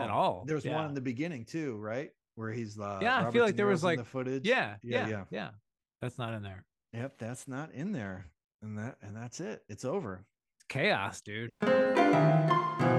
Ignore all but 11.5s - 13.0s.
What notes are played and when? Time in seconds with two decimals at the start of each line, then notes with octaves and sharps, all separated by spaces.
11.62 G#3 C4
11.95 D4 F4 G4 B4
12.13 D#3 E3 E5
12.48 F4 C6
12.79 B2 E3 F3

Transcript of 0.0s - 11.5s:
at all. There's yeah. one in the beginning too, right? Where he's uh, Yeah, I feel like there was, like- the footage. Yeah, yeah, yeah, yeah. yeah, That's not in there. Yep, that's not in there, and that and that's it. It's over. Chaos, dude.